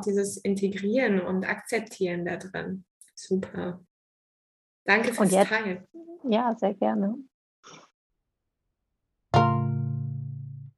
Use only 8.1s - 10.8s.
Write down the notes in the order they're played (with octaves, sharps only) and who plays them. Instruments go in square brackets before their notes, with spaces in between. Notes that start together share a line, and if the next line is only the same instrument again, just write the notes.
[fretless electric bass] A2 C#3 A3 [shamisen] F4 A#4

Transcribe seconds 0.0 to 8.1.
dieses Integrieren und Akzeptieren da drin. Super. Danke fürs jetzt, Teilen. Ja, sehr gerne.